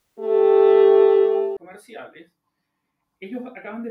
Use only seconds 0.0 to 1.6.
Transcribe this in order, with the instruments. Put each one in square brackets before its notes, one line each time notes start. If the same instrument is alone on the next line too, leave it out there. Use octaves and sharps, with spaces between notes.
[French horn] A3 [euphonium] G4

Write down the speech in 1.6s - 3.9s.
comerciales, ellos acaban de